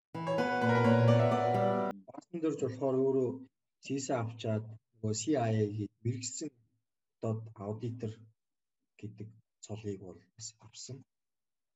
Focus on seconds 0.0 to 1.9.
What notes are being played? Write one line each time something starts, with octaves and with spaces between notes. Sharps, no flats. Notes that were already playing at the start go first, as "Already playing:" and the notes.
E3
C#5
B3 B4
A#2 B4
A#4
B4
A#2 C#5
B3 D5
E5
B3 D5
G3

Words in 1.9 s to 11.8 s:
баасан дөрж болохоор өөрөө CISA авчаад нөгөө CIA-ийг мэрэгсэн одоо аудитор гэдэг цолыг бол бас авсан.